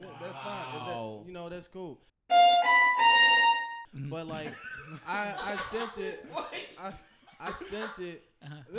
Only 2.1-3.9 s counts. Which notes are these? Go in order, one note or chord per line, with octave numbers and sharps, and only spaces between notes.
F5
B5
A#5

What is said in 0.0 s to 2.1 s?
That- That's fine. If that- you know, that's cool.